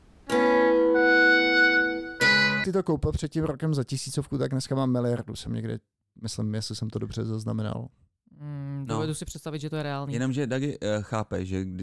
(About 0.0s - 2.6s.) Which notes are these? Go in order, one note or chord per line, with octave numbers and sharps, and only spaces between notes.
A2 B3 C#4
F#5
C#3 G#3 B4